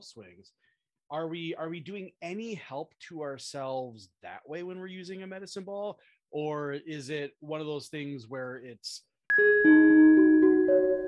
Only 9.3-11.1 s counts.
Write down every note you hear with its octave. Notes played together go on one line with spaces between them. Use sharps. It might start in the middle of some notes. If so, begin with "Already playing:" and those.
Already playing: G#6
G#4
D#4
D#4
F#4
F#4
C#5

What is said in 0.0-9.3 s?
swings. Are we are we doing any help to ourselves that way when we're using a medicine ball, or is it one of those things where it's